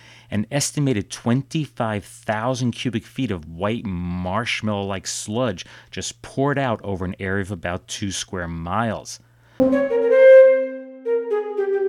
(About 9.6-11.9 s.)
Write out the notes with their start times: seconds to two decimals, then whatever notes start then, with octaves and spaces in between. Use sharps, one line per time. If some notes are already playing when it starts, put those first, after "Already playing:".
Already playing: C4
9.72 C#5
9.90 A#4
10.02 A#4
10.10 C5
11.05 A#4
11.30 G#4
11.57 G4
11.72 G4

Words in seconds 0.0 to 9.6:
An estimated 25,000 cubic feet of white marshmallow like sludge just poured out over an area of about two square miles.